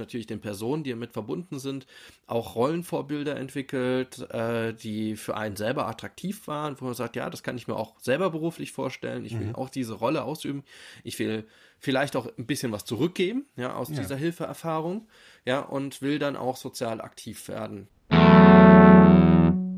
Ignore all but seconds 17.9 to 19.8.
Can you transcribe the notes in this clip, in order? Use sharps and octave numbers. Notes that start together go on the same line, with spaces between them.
E2 F#3 A3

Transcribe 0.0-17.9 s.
natürlich den Personen, die damit verbunden sind, auch Rollenvorbilder entwickelt, äh, die für einen selber attraktiv waren, wo man sagt, ja, das kann kann ich mir auch selber beruflich vorstellen. Ich will mhm. auch diese Rolle ausüben. Ich will vielleicht auch ein bisschen was zurückgeben, ja, aus ja. dieser Hilfeerfahrung, ja, und will dann auch sozial aktiv werden.